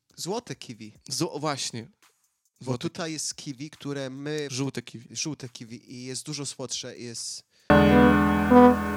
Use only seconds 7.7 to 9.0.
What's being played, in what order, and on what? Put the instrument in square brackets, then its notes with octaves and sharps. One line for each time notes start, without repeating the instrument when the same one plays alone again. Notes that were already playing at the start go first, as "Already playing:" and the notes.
Already playing: [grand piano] E2 D3 G#3 D4
[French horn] B3
B3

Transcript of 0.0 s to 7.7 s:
złote kiwi, Zło, właśnie. Bo Złote, tutaj jest kiwi, które my... żółte kiwi. Żółte kiwi i jest dużo słodsze i jest